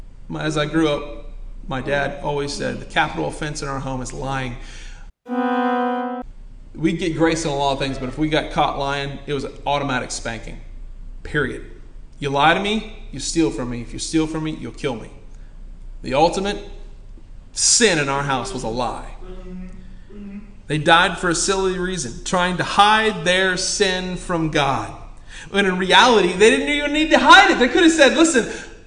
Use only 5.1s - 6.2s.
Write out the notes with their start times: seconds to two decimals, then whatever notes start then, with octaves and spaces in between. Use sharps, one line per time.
5.28 B3 C4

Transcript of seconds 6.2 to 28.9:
We'd get grace on a lot of things, but if we got caught lying, it was an automatic spanking. Period. You lie to me, you steal from me. If you steal from me, you'll kill me. The ultimate sin in our house was a lie. They died for a silly reason, trying to hide their sin from God. When in reality, they didn't even need to hide it. They could have said, listen,